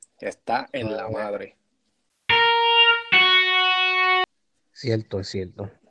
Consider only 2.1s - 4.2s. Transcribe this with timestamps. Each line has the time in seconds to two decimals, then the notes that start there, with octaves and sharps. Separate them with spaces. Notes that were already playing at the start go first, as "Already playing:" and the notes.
2.30 A#4
3.13 F#4